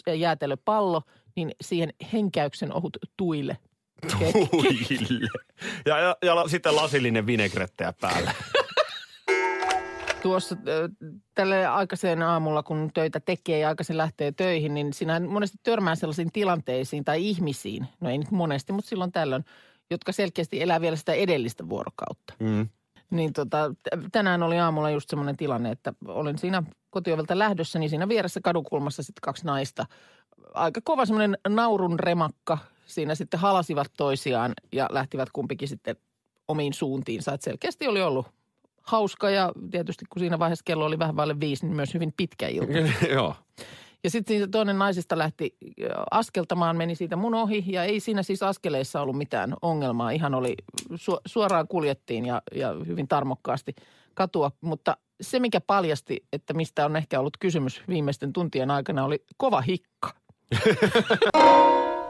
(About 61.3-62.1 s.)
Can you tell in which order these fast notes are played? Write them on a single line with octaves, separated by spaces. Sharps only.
D#4 C#4 C5 B4 F4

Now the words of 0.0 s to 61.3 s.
jäätelöpallo, niin siihen henkäyksen ohut tuille. Tuille. Ja, ja, ja sitten lasillinen vinegretteä päälle. Tuossa tälle aikaiseen aamulla, kun töitä tekee ja aikaisin lähtee töihin, niin siinä monesti törmää sellaisiin tilanteisiin tai ihmisiin, no ei nyt monesti, mutta silloin tällöin, jotka selkeästi elää vielä sitä edellistä vuorokautta. Mm. Niin tota, tänään oli aamulla just semmoinen tilanne, että olin siinä kotiovelta lähdössä, niin siinä vieressä kadukulmassa sitten kaksi naista. Aika kova semmoinen naurun remakka. Siinä sitten halasivat toisiaan ja lähtivät kumpikin sitten omiin suuntiinsa. Että selkeästi oli ollut hauska ja tietysti kun siinä vaiheessa kello oli vähän vaille viisi, niin myös hyvin pitkä ilta. Joo. Ja sitten toinen naisista lähti askeltamaan, meni siitä mun ohi. Ja ei siinä siis askeleissa ollut mitään ongelmaa. Ihan oli, su- suoraan kuljettiin ja, ja hyvin tarmokkaasti katua, mutta se mikä paljasti, että mistä on ehkä ollut kysymys viimeisten tuntien aikana oli kova hikka.